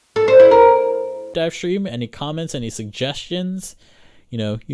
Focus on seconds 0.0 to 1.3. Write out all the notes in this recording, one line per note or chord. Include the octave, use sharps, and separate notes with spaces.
A4
C5
E4
A#4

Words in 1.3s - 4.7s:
dive stream, any comments, any suggestions, you know, you